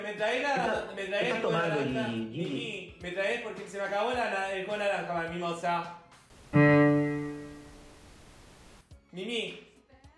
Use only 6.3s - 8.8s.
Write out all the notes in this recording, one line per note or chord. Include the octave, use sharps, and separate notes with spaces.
D3